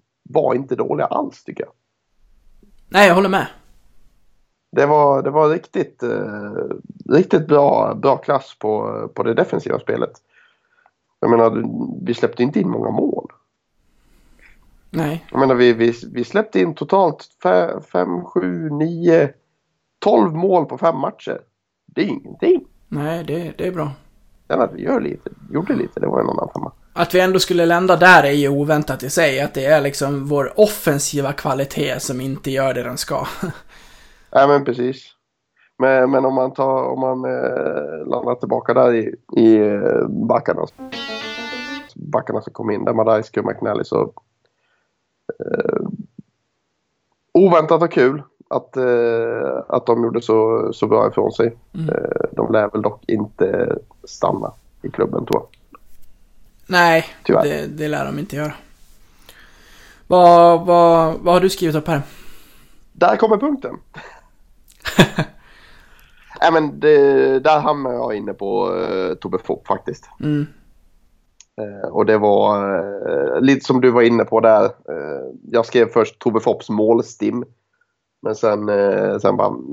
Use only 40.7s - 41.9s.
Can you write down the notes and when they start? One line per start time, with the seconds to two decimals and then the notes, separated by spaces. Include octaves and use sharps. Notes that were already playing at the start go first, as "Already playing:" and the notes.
40.78 C4
40.93 A#3 C#4
41.08 A3
41.22 A3 D4
41.38 A#3
41.52 B3
41.67 C#4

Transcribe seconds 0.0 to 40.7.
var inte dåliga alls tycker jag. Nej, jag håller med. Det var, det var riktigt, eh, riktigt bra, bra klass på, på det defensiva spelet. Jag menar, vi släppte inte in många mål. Nej. Jag menar, vi, vi, vi släppte in totalt 5, 7, 9, 12 mål på fem matcher. Det är ingenting. Nej, det, det är bra. Sen att vi gör lite, gjorde lite, det var en annan femma. Att vi ändå skulle lända där är ju oväntat i sig. Att det är liksom vår offensiva kvalitet som inte gör det den ska. Nej men precis. Men, men om man tar, om man eh, landar tillbaka där i, i eh, backarna,